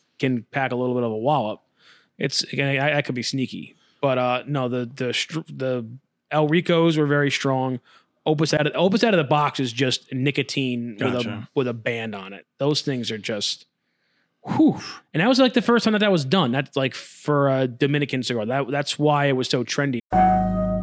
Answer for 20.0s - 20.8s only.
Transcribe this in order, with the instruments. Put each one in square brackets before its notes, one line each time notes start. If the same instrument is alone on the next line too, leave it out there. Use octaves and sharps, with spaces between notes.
[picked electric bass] G#1 F#3 [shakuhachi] D#5 [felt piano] F#5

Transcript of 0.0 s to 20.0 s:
can pack a little bit of a wallop. It's again, I, I could be sneaky, but uh, no, the the the El Ricos were very strong. Opus out of Opus out of the box is just nicotine with a with a band on it. Those things are just, whew. And that was like the first time that that was done. That's like for a Dominican cigar. That that's why it was so trendy.